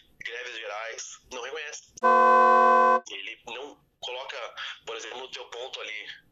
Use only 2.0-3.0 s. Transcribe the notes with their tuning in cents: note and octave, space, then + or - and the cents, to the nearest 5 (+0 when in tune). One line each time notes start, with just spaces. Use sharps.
A#3 +0 F#4 +0 C5 -45